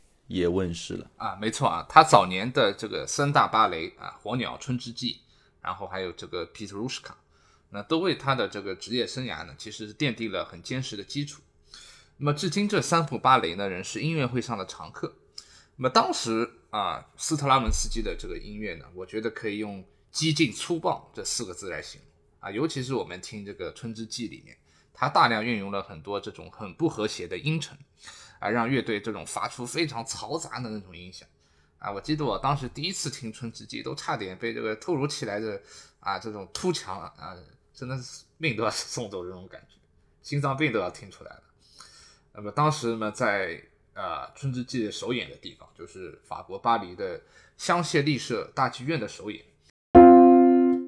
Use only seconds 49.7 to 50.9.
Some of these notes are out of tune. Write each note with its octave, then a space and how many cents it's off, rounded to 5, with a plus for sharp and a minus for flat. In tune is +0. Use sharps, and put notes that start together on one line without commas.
C4 +0 F4 +0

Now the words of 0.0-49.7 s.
也问世了啊。没错啊，他早年的这个三大芭蕾啊，《火鸟》《春之祭》，然后还有这个《彼得鲁什卡》，那都为他的这个职业生涯呢，其实是奠定了很坚实的基础。那么，至今这三部芭蕾呢，仍是音乐会上的常客。那么当时啊，斯特拉文斯基的这个音乐呢，我觉得可以用激进粗暴这四个字来形容啊。尤其是我们听这个《春之祭》里面，它大量运用了很多这种很不和谐的音程，啊，让乐队这种发出非常嘈杂的那种音响啊。我记得我当时第一次听《春之祭》，都差点被这个突如其来的啊这种突强啊，真的是命都要 送走这种感觉，心脏病都要听出来了。那么当时呢，在呃《春之祭》首演的地方，就是法国巴黎的香榭丽舍大剧院的首演，